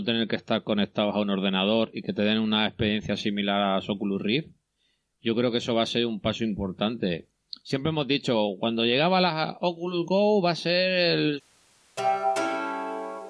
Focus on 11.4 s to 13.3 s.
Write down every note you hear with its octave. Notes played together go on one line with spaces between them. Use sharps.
G3 E5
G3 C#4 E4 A4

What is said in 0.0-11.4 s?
tener que estar conectados a un ordenador y que te den una experiencia similar a Oculus Rift. Yo creo que eso va a ser un paso importante. Siempre hemos dicho, cuando llegaba la Oculus Go va a ser el